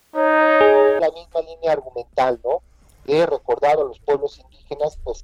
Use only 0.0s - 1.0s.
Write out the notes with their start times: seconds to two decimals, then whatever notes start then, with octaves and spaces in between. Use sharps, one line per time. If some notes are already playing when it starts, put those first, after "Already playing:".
0.16 D#4 C#5
0.61 G#4